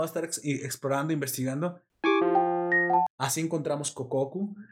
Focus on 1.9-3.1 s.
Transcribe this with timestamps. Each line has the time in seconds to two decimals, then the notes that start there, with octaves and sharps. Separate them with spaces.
2.04 E4 G4 G#5 C#6 D6
2.21 F3
2.35 G5
2.72 A#6
2.90 F#5 A5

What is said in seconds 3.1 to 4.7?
Así encontramos Kokoku.